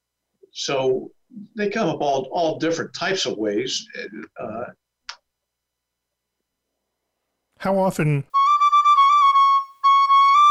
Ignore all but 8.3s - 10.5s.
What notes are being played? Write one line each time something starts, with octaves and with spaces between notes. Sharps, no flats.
C#6
D6
D6
D6
D6
C#6
D6
C#6
C#6
C#6
C#6
D6